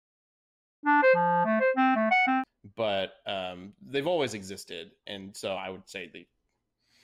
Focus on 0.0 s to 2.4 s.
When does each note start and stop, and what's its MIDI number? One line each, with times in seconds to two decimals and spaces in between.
0.86 0.98 62
1.03 1.15 72
1.15 1.41 53
1.45 1.57 57
1.61 1.71 72
1.76 1.91 60
1.96 2.07 57
2.11 2.25 78
2.27 2.40 60